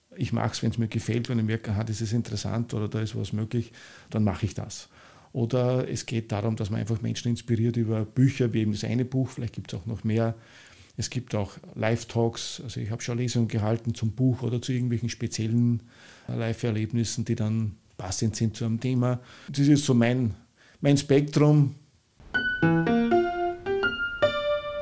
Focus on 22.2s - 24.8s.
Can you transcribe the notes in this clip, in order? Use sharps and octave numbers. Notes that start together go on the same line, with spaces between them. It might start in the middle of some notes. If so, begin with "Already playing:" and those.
F#6
E3
A#3
F4
G4
F6
D5